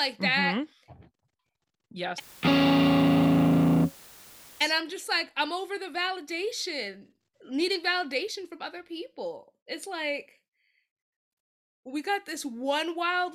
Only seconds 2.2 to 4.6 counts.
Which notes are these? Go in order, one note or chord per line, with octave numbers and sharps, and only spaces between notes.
E2 C#4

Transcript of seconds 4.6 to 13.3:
And I'm just like, I'm over the validation, needing validation from other people. It's like, we got this one wild